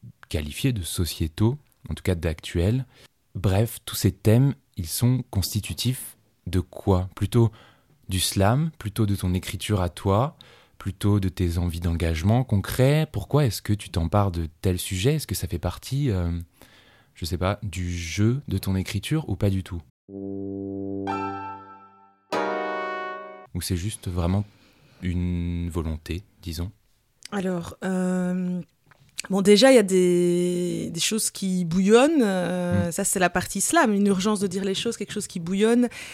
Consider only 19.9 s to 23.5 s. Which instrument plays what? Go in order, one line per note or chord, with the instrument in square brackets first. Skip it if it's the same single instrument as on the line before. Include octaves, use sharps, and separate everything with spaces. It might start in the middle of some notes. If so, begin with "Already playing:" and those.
[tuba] G2
[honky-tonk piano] G5 A5 E6
[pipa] C#3 B3 D#4 [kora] G3 A#4 C#5 [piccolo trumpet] F#4